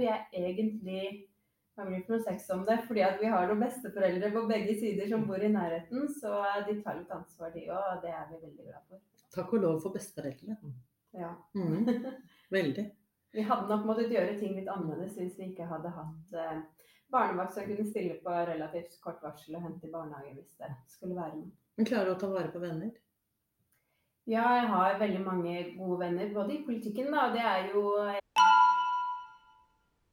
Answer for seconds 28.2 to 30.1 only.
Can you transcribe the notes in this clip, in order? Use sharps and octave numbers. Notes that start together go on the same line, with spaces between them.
A5 B5 F6